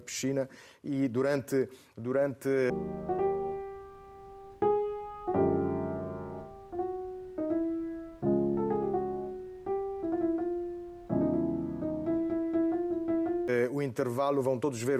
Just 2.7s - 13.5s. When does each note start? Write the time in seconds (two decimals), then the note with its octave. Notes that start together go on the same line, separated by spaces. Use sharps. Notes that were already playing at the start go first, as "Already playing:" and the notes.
Already playing: D#2 D#3 F#3 G4
3.09 F#4
3.19 G4
4.62 G#4
5.27 F#4
5.34 F#2 D3 F3 G#3 G4
6.72 F4
6.79 F#4
7.38 D#4
7.50 E4
8.22 C#2 C#3 F3 G#3 F4
8.57 A4
8.70 G#4
8.82 G4
8.94 F#4
9.66 G4
10.03 E4
10.12 F4
10.21 E4
10.38 F4
11.09 E2 C#3 F3 G#3 E4
11.21 D#4
11.33 E4
11.82 D#4
12.06 E4
12.30 E4
12.53 E4
12.72 F4
12.90 E4
13.08 E4
13.26 F4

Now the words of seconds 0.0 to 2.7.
piscina e durante, durante